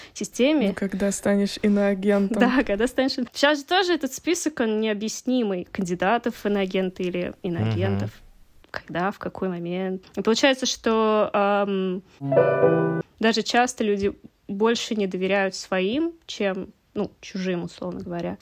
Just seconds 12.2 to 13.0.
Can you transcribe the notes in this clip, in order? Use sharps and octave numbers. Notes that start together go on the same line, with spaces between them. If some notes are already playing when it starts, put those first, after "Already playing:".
Already playing: C#3
E5
G3 B4 D5
E3 G4 B4